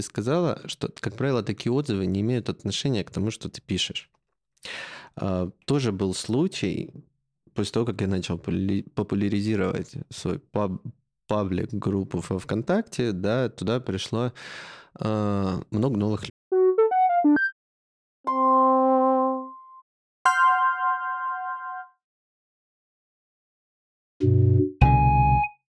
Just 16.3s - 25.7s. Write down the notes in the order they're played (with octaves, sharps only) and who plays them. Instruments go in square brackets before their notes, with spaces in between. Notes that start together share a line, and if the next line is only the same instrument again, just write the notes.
[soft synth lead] F#4
A4
F#5
F5
D4
G6
[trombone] C4 [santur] C6
[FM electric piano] F#5 C6 F6 G6
[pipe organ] G2 B2
[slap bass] C2 B2 D3 [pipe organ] G#5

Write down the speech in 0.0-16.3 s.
сказала, что, как правило, такие отзывы не имеют отношения к тому, что ты пишешь. А, тоже был случай, после того, как я начал популяризировать свой паб, паблик, группу во ВКонтакте, да, туда пришло э, много новых